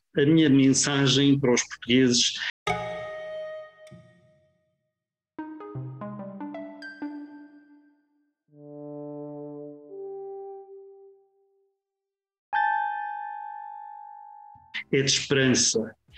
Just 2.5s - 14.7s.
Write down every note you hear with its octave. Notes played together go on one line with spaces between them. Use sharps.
G#4 D#5 F#5
D#4
G#4
C3
G#3
G3
D4
E5
G6
D4
D3
G4
G#5 A5 G6 A6